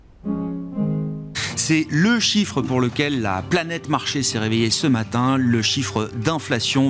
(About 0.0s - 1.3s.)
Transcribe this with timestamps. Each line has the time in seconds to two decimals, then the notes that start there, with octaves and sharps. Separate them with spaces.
0.23 F3 G#3 C#4
0.72 D#3 G#3 C4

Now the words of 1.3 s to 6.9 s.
c'est le chiffre pour lequel la planète marché s'est réveillée ce matin, le chiffre d'inflation